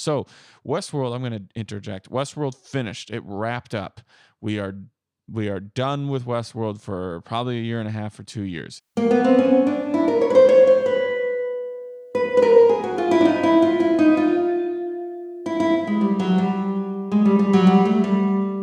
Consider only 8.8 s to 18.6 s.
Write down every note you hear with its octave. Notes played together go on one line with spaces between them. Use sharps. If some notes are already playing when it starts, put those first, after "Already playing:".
A#3
B3
C4
C#4
D4
E4
A#4
C#5
B4
C5
C#5
C5
B4
B4
B4
A#4
G#4
F#4
F4
E4
D4
D#4
E4
F4
E4
D#4
F4
E4
E4
G#3
G3
F#3
G3
G#3
G3
G3
F#3
G3
A3
G3